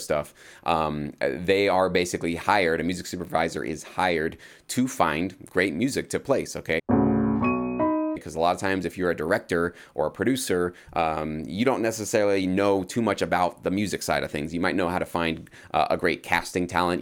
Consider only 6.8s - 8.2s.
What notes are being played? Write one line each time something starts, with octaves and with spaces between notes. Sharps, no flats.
A1 D2 C#3
B1 C#6 D#7
D#4 B5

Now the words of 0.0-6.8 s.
stuff. Um, they are basically hired, a music supervisor is hired to find great music to place, okay?